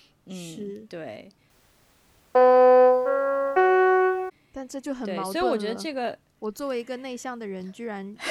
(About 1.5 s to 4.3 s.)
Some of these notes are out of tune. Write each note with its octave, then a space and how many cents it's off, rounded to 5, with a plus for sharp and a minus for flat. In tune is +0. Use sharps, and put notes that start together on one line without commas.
B3 +40
C#4 -15
F#4 +10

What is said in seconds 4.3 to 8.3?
但这就很矛盾。所以我觉得这个，我作为一个内向的人，居然